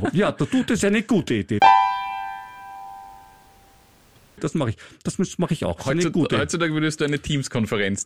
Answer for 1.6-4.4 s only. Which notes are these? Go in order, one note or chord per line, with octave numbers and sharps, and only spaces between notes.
G5 A5 B5